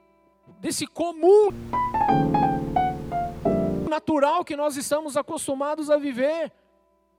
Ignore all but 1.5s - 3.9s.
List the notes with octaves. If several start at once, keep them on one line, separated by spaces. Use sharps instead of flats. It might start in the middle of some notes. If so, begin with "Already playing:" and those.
Already playing: A#2
B5
A5
G#5
D#2 C#3 F3 A3 C#4 G5
G#5
G5
F#5
F5
F2 D3 G3 A#3 E5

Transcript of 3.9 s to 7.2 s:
natural que nós estamos acostumados a viver.